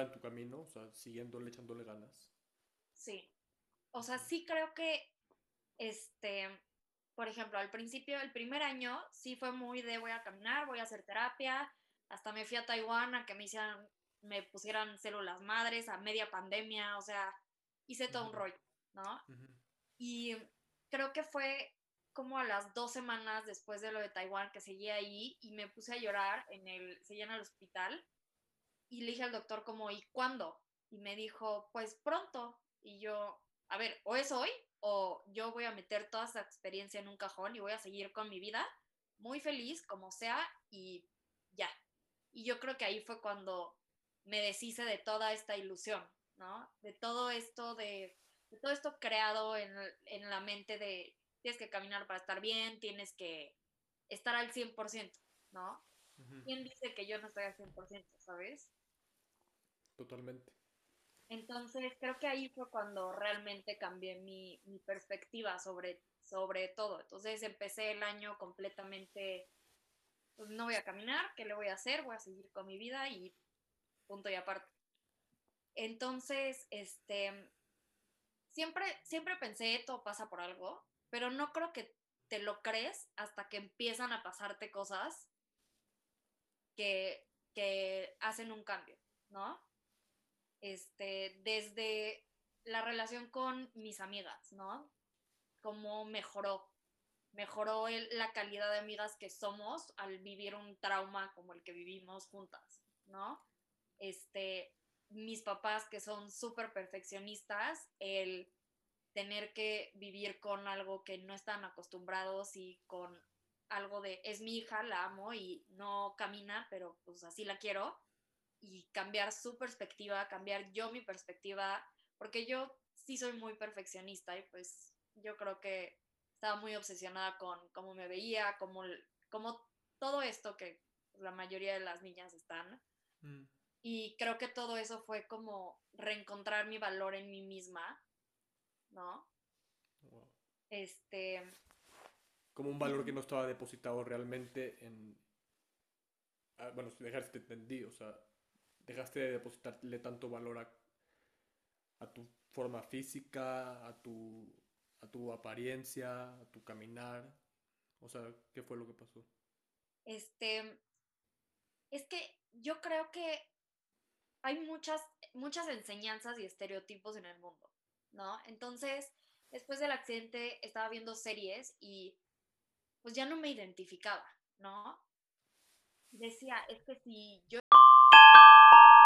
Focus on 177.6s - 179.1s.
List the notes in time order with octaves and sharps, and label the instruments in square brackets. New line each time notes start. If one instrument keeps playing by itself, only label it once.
[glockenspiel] C6 D6
A5 G#6 D#7 E7 G7
D6 G6
A#5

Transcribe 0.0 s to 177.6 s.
en tu camino? O sea, siguiéndole, echándole ganas. Sí. O sea, sí creo que, este, por ejemplo, al principio, el primer año, sí fue muy de voy a caminar, voy a hacer terapia. Hasta me fui a Taiwán a que me hicieran, me pusieran células madres a media pandemia. O sea, hice todo un rollo, ¿no? Y creo que fue como a las dos semanas después de lo de Taiwán que seguía ahí y me puse a llorar en el, seguía en el hospital y le dije al doctor como, ¿y cuándo? Y me dijo, pues pronto. Y yo, a ver, o es hoy o yo voy a meter toda esa experiencia en un cajón y voy a seguir con mi vida muy feliz como sea y ya. Y yo creo que ahí fue cuando me deshice de toda esta ilusión, ¿no? De todo esto, de, todo esto creado en, en la mente de tienes que caminar para estar bien, tienes que estar al 100%, ¿no? ¿Quién dice que yo no estoy al 100%, sabes? Totalmente. Entonces, creo que ahí fue cuando realmente cambié mi, mi perspectiva sobre, sobre todo. Entonces, empecé el año completamente, pues no voy a caminar, ¿qué le voy a hacer? Voy a seguir con mi vida y punto y aparte. Entonces, este, siempre, siempre pensé, todo pasa por algo, pero no creo que te lo crees hasta que empiezan a pasarte cosas que, hacen un cambio, ¿no? Este, desde la relación con mis amigas, ¿no? Cómo mejoró, mejoró la calidad de amigas que somos al vivir un trauma como el que vivimos juntas, ¿no? Este, mis papás que son súper perfeccionistas, el tener que vivir con algo que no están acostumbrados y con algo de es mi hija, la amo y no camina, pero pues así la quiero y cambiar su perspectiva, cambiar yo mi perspectiva, porque yo sí soy muy perfeccionista y pues yo creo que estaba muy obsesionada con cómo me veía, cómo, cómo todo esto que la mayoría de las niñas están. Mm. Y creo que todo eso fue como reencontrar mi valor en mí misma ¿no? Este. Como un valor que no estaba depositado realmente en. Ah, bueno, si dejaste entendí, o sea, dejaste de depositarle tanto valor a, a tu forma física, a tu, a tu apariencia, a tu caminar. O sea, ¿qué fue lo que pasó? Este. Es que yo creo que hay muchas, muchas enseñanzas y estereotipos en el mundo. ¿No? Entonces, después del accidente estaba viendo series y pues ya no me identificaba, ¿no? Decía, es que si yo